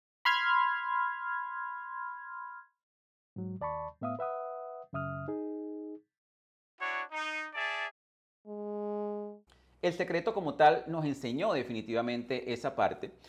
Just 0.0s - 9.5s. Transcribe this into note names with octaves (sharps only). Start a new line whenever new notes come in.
B5 C6 F6 G#6
G#2 F#3
D#2 D5 A5 B5 C#6
A2 B3 E5 F5 D#6
B4 E5 F#5 D#6
F#2 C#3 E5 D#6 F6
D#4 G#4
D4 E4 F#4 C#5
D#4
G#4 D5 E5 A5
G#3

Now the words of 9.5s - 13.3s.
el secreto como tal nos enseñó definitivamente esa parte,